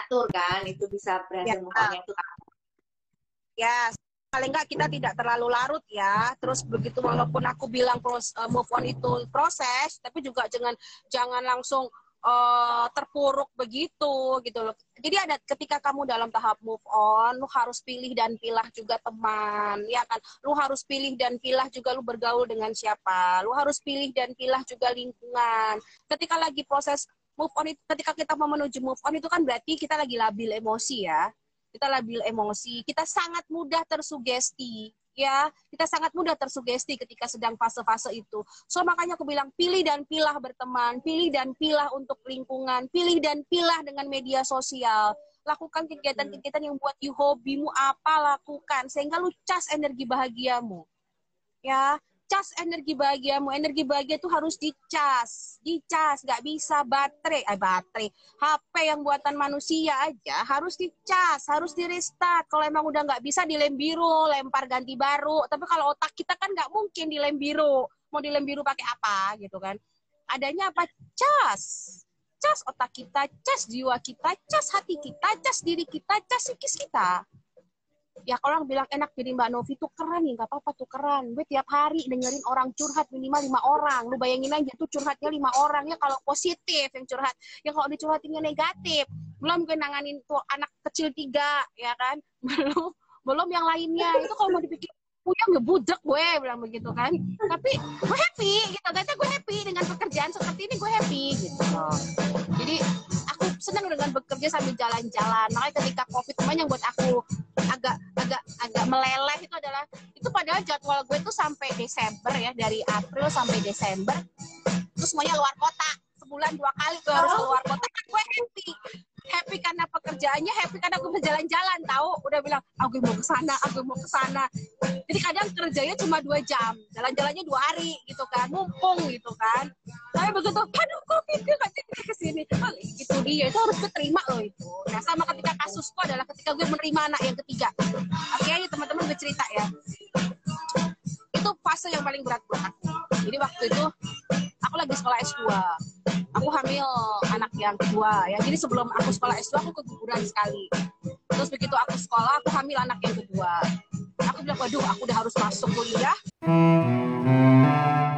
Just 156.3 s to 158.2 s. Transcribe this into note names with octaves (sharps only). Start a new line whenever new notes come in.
E3
B2
C3
D3